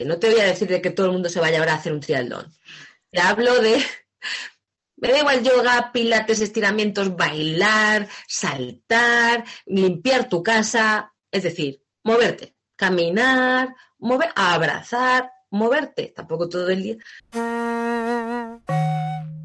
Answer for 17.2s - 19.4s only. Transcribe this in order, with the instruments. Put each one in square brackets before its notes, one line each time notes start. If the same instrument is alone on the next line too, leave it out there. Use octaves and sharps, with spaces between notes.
[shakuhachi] A#3
[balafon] D#3 [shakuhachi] F#5